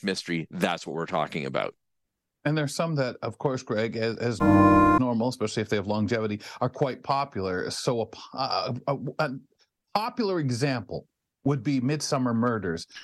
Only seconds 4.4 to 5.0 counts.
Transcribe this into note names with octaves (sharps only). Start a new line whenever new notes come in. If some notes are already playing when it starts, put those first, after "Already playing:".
Already playing: G2 D#3 A#3 D4 F4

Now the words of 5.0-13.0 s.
normal, especially if they have longevity, are quite popular. So a, a, a popular example would be Midsomer Murders.